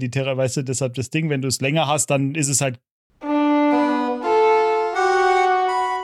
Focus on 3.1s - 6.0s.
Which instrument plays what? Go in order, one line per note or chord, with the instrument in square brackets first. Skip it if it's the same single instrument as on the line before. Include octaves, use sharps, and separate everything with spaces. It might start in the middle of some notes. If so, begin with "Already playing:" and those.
[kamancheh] D4
[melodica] B3
[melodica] F4 [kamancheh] A4
[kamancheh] F#4 [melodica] G4 F#5
[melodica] B5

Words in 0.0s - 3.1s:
die Terra, weißt du, deshalb das Ding, wenn du es länger hast, dann ist es halt